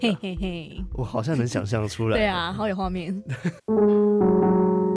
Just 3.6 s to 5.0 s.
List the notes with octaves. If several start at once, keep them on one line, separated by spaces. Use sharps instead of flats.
A3
G#3
F#3
F#3